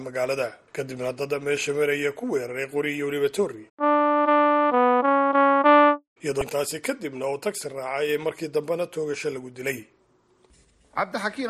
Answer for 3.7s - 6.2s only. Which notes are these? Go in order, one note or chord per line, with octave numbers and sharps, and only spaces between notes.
D4
D4
B3
C#4
C#4
D4